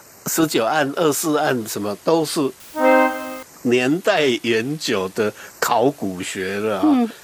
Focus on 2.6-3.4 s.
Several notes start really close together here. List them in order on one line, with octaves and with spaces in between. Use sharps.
D#4 C4 C5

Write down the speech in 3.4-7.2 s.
年代远久的考古学了嗯。